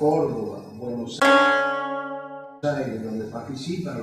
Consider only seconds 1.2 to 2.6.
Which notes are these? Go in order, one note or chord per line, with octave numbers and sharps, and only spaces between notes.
D3 C#4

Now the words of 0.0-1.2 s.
Córdoba, Buenos